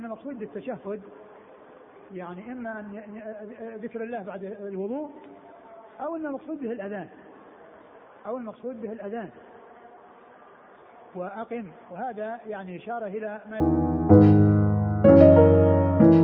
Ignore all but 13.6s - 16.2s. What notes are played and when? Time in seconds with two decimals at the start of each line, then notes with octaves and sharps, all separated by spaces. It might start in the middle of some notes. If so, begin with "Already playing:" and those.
Already playing: E2 D#3
14.09 G#2 D#3 B4
15.04 F#2 E3 C#5
15.20 D#5
15.36 A#4
16.00 E3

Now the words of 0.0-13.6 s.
المقصود بالتشهد يعني إما أن ذكر الله بعد الوضوء أو إن المقصود به الأذان. أو المقصود به الأذان. وأقم. وهذا يعني إشارة إلى ما